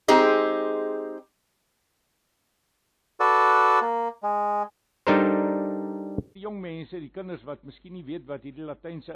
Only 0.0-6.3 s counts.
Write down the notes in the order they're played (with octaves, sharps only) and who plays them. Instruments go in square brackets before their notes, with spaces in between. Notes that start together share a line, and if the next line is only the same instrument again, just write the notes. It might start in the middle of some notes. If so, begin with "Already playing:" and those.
[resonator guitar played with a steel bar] G#3 C4 D#4 G4 G#4
[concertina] F#4 A4 B4 D5
A#3
G#3
[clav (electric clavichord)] G3 D4 D#4 A4 A#4 C5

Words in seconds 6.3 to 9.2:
die jong mense, die kinders wat miskien nie weet wat hierdie latynse